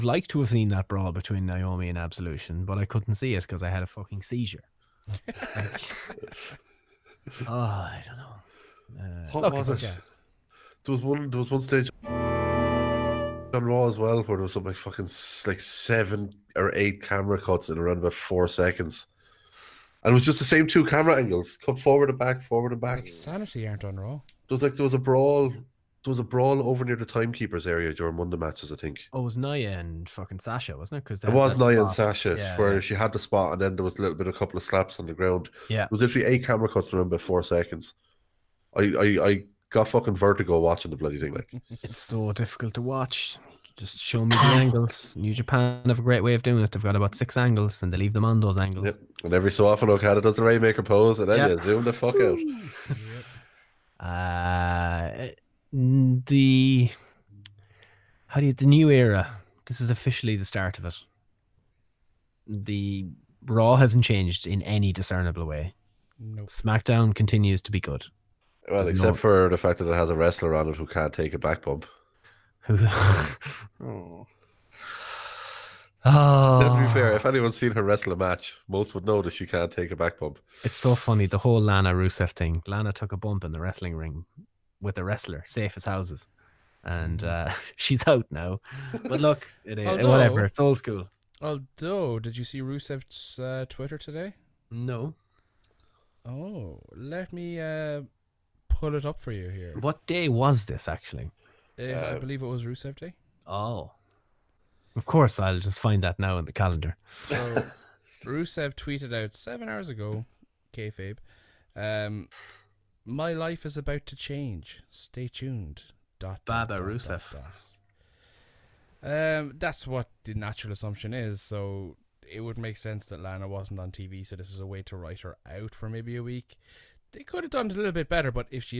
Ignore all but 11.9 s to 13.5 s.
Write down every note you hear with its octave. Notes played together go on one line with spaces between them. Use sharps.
E2 B2 A3 D5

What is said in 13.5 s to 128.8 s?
on Raw as well where there was something like fucking like seven or eight camera cuts in around about four seconds, and it was just the same two camera angles, cut forward and back, forward and back. Sanity aren't on Raw. There was like there was a brawl there was a brawl over near the timekeepers area during one of the matches. I think Oh, it was Nia and fucking Sasha, wasn't it? Because it was Nia and Sasha where she had the spot, and then there was a little bit, a couple of slaps on the ground. Yeah. it was literally eight camera cuts in around about four seconds. I, I, I got fucking vertigo watching the bloody thing. Like, It's so difficult to watch. Just show me the angles. New Japan have a great way of doing it. They've got about six angles, and they leave them on those angles. Yep. and every so often, Okada does the Rainmaker pose, and then Yeah. you zoom the fuck out. Uh, the how do you the new era? This is officially the start of it. The Raw hasn't changed in any discernible way. Nope. SmackDown continues to be good. Well, There's except no- for the fact that it has a wrestler on it who can't take a back bump. Who? oh. Oh. To be fair, if anyone's seen her wrestle a match, most would know that she can't take a back bump. It's so funny the whole Lana Rusev thing. Lana took a bump in the wrestling ring with a wrestler, safe as houses, and uh, she's out now. But look, it is Although- whatever. It's old school. Although, did you see Rusev's uh, Twitter today? No. Oh, let me uh, pull it up for you here. What day was this actually? Uh, I believe it was Rusev Day. Oh. Of course, I'll just find that now in the calendar. So Rusev tweeted out seven hours ago, kayfabe, um, "My life is about to change. Stay tuned." Dot, dot, Baba dot, dot, Rusev. dot. Um, that's what the natural assumption is. So it would make sense that Lana wasn't on TV. So this is a way to write her out for maybe a week. They could have done it a little bit better, but if she